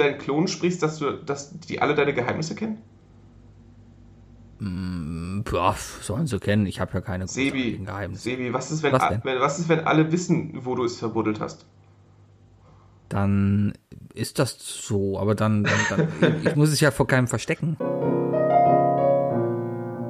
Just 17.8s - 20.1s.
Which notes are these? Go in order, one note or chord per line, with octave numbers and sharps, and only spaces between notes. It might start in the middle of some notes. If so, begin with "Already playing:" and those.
Already playing: C#3 F3 B3 B4 C#5
C#3 F3 B3 A#4
D#5
F5
C#3 F3 B3 D#5
C#5
A#2 F3 B3
A#2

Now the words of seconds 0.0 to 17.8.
deinen Klonen sprichst, dass, du, dass die alle deine Geheimnisse kennen? Mm, boah, sollen sie kennen. Ich habe ja keine Sebi, Geheimnisse. Sebi, was ist, wenn, was, was ist, wenn alle wissen, wo du es verbuddelt hast? Dann ist das so, aber dann, dann, dann ich muss es ja vor keinem verstecken.